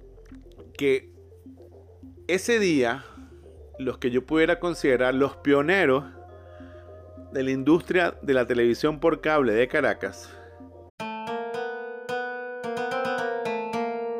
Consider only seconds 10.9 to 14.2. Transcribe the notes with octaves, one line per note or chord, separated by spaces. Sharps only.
A3
A#3
B3
B3
A#3
B3
C4
B3
A#3
A3
A#3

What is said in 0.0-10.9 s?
que ese día, los que yo pudiera considerar los pioneros de la industria de la televisión por cable de Caracas,